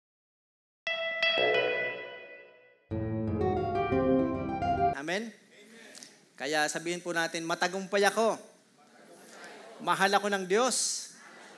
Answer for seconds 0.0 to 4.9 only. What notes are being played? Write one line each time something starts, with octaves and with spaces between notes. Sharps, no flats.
E5
E5
B1
B4
A2
G#2
F#4
F5
G4
C4
E4
G3
G5
F5
G4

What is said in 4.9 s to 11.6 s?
Amen? Amen. Kaya sabihin po natin, matagumpay ako. Mahal ako ng Diyos.